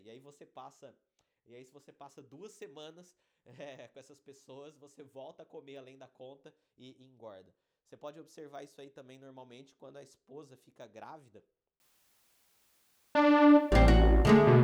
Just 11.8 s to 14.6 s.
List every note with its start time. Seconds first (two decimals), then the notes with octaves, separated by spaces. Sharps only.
13.15 D4
13.72 A1 G3 C4
13.88 F#4
14.25 D3 G#3 A3
14.47 B2